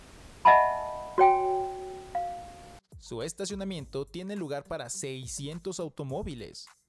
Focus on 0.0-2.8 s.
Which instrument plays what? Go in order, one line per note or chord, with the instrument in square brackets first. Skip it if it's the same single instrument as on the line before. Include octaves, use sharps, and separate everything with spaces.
[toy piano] D#5 E5 F#5 G#5 A5 B5
F#4 C#5 G5 G#5
F5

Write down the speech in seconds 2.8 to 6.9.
Su estacionamiento tiene lugar para 600 automóviles.